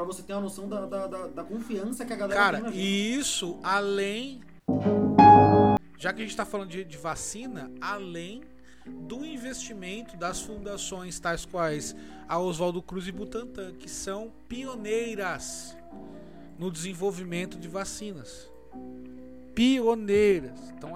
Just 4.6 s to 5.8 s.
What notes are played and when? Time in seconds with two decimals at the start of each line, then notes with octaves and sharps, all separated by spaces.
4.68 G#1
4.85 G#3
5.02 G#1
5.18 G#2 G#5
5.35 G#1
5.52 G#3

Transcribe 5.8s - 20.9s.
já que a gente tá falando de, de vacina, além do investimento das fundações tais quais a Oswaldo Cruz e Butantan, que são pioneiras no desenvolvimento de vacinas. Pioneiras. Estão